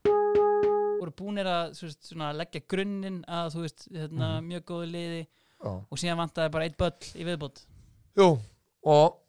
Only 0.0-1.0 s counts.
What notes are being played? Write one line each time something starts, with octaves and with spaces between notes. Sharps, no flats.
G#4
G#4
G#4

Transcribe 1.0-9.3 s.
voru búnir að svona, leggja grunninn að þú veist hérna, mjög góðu liði Já. og síðan vantaði bara eitt böll í viðbútt Jú, og